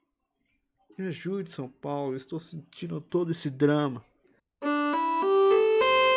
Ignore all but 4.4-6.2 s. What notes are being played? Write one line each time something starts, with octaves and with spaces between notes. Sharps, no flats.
D4
E4
G4
A4
C5